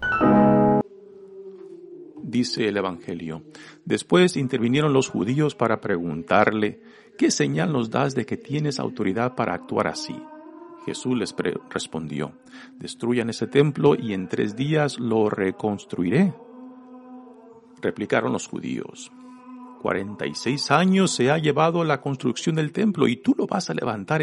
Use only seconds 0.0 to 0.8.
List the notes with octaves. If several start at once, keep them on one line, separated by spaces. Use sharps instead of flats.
F#6
E6
C#3 G#3 B3 D#4 D#6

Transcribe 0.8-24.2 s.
Dice el Evangelio. Después intervinieron los judíos para preguntarle, ¿qué señal nos das de que tienes autoridad para actuar así? Jesús les respondió, destruyan ese templo y en tres días lo reconstruiré. Replicaron los judíos, 46 años se ha llevado la construcción del templo y tú lo vas a levantar